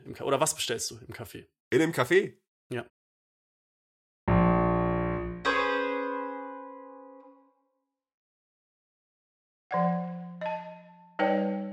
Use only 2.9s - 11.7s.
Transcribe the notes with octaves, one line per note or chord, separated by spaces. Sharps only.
A#1
C#4 G#4 B4 C5
F3 D5 F#5
D#5 A5
G3 D#4 B4 C#5 D5 G5